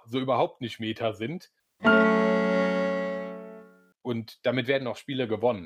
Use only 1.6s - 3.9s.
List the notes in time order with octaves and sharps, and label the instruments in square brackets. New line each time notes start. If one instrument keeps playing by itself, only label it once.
[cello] F#3 C#4 [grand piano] A3 F6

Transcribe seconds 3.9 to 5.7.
Und damit werden auch Spiele gewonnen.